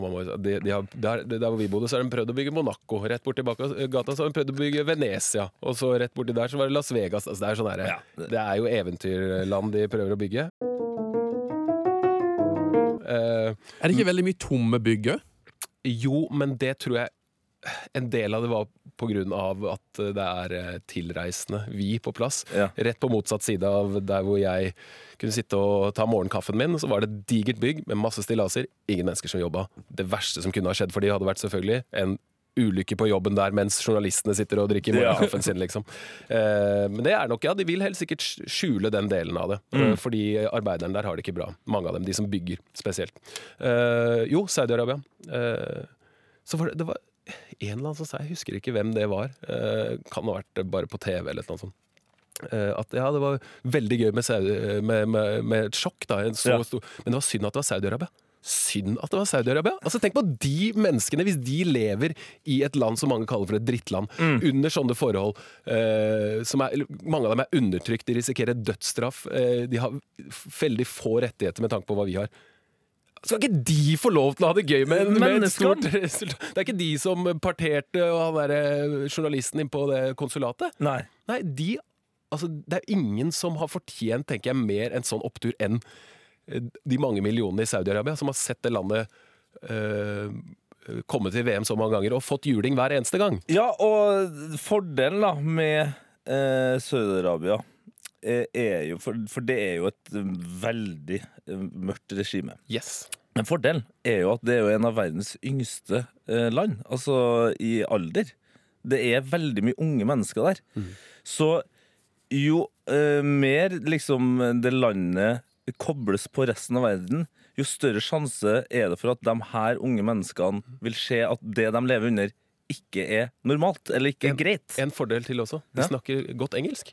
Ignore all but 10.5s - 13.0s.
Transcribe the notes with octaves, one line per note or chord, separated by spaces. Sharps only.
B3
A#3
A3
A#3
B3
D#4
E4
F#4
F#4
F4
G#2 E3 E4
D#4
A#3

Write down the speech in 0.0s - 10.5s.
og Man må, de, de har, der, der hvor vi bodde, så har de prøvd å bygge Monaco. Rett borti bak gata så har de prøvd å bygge Venezia. Og så rett borti der så var det Las Vegas. Altså, det, er sånn her, det er jo eventyrland de prøver å bygge.